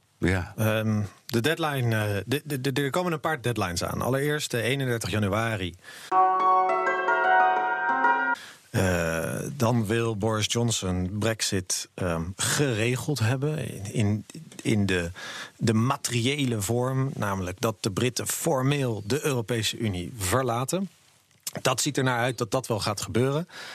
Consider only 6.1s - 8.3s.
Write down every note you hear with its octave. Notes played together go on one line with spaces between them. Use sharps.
F#3
C#6
E5
C5
A#4
F#5
D#6
A#4
C4
A#4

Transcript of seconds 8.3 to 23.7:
Eh, dan wil Boris Johnson Brexit ehm, geregeld hebben in, in, de, de materiële vorm, namelijk dat de Britten formeel de Europese Unie verlaten. Dat ziet er naar uit dat dat wel gaat gebeuren.